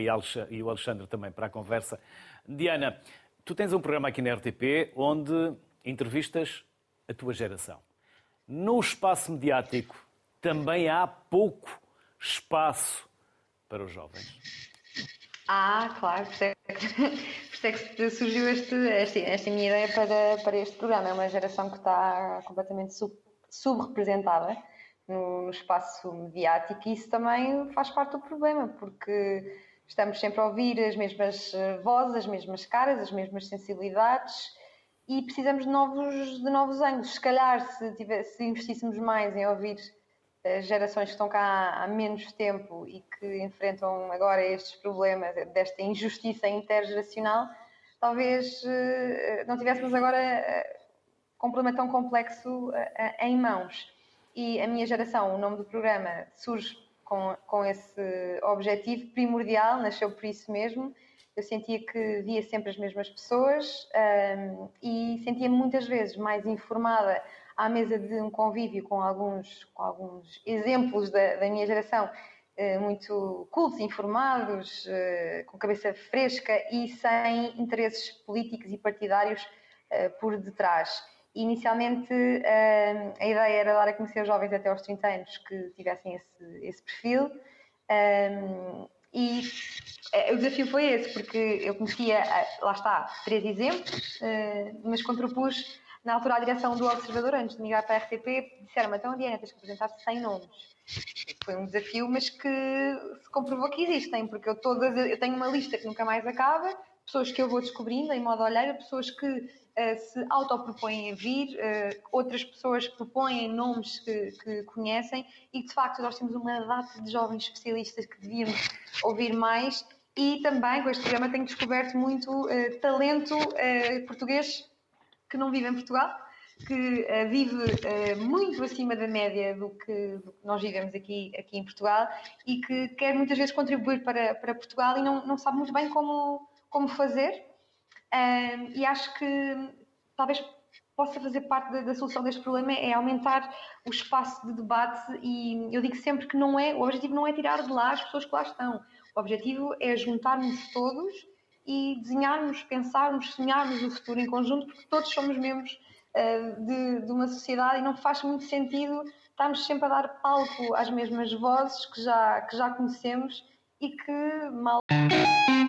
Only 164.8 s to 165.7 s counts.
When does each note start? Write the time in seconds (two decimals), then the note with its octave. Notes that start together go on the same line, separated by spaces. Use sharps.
164.91 D3
165.11 D#4 F#4
165.25 G#5
165.48 C4